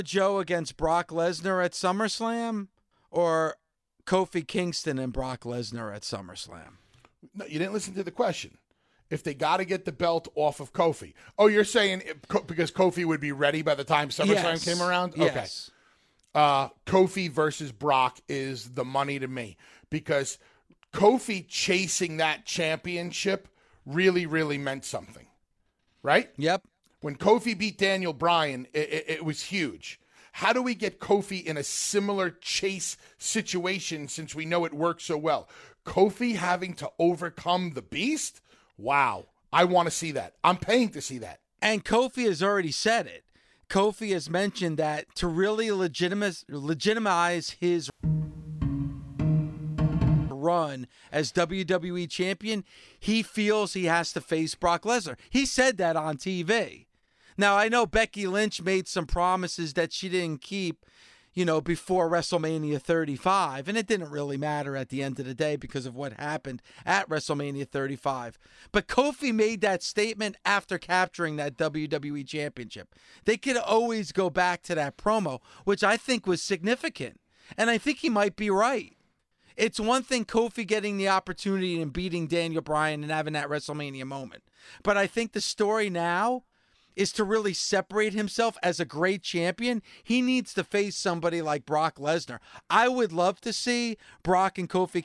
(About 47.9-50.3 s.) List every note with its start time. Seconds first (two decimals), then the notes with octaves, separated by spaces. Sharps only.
48.03 D#3
48.62 C#3
49.19 D#3
49.78 D#3
49.92 E3
50.01 C#3
50.07 D#3